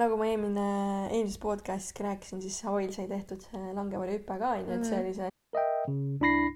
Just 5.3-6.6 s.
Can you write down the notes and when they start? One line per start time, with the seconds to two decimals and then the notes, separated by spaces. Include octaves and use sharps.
5.53 A#4 D#5 E5 G5
5.88 C#3
6.20 C2 D4 E4 B5 A#6 C7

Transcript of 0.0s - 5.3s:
nagu ma eelmine, eelmises podcast'is rääkisin, siis Hawaii'l sai tehtud see langevarjuhüpe ka onju, et see oli see